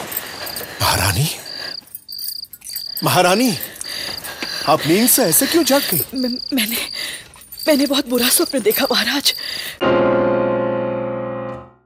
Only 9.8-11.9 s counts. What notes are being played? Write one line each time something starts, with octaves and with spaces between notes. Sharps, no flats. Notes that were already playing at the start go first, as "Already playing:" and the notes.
B1 G#3 C4 C#4 F4 F7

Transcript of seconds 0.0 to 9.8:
महारानी? महारानी आप नींद से ऐसे क्यों जाग गई? मैंने मैंने बहुत बुरा स्वप्न देखा महाराज।